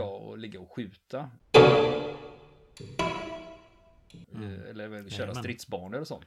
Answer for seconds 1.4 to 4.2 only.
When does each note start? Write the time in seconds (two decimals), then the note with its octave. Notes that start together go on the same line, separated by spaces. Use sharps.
1.55 D2 A#2 D4 F#4 A4 G#5
3.00 E4